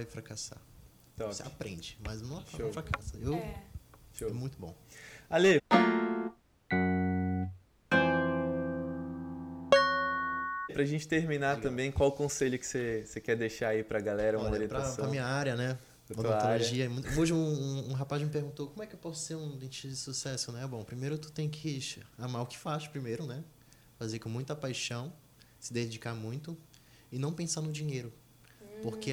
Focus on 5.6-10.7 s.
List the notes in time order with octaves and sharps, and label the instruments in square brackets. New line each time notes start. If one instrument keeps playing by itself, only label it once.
[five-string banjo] F#3 A3 A#3 F4
[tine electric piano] F#2 F#5 B6
[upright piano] F2 E3 [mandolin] C5 D5 G#5
[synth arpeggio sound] C#5 [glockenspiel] C#6 F#6 A#6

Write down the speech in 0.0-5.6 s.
fracassar. Top. Você aprende, mas não, fracassa. Eu, é. Show. muito bom. Ale,